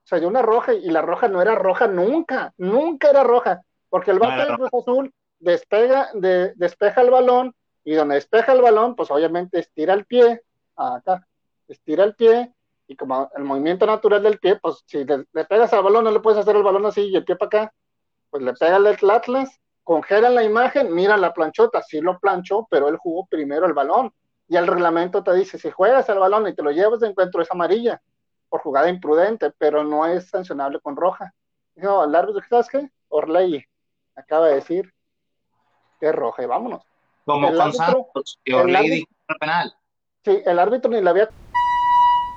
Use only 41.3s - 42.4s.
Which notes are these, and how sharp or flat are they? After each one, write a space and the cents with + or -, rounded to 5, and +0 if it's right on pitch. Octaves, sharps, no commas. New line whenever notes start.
B5 -25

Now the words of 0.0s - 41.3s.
se dio una roja y la roja no era roja nunca, nunca era roja, porque el bate del Cruz Azul despega, de, despeja el balón y donde despeja el balón, pues obviamente estira el pie, acá, estira el pie y como el movimiento natural del pie, pues si le, pegas al balón, no le puedes hacer el balón así y el pie para acá, pues le pega el Atlas, congelan la imagen, mira la planchota, sí lo planchó, pero él jugó primero el balón. Y el reglamento te dice, si juegas el balón y te lo llevas de encuentro es amarilla, por jugada imprudente, pero no es sancionable con roja. Dijo, el árbitro, ¿sabes qué? Orley acaba de decir que es roja y vámonos. Como el con Santos, que Orley penal. Sí, el árbitro ni lo había